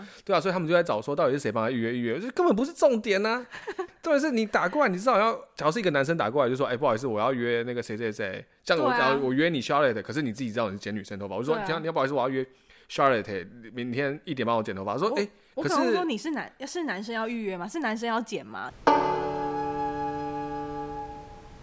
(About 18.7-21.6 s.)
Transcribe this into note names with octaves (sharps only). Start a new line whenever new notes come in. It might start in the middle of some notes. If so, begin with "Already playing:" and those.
D3 F#3 D4 G#5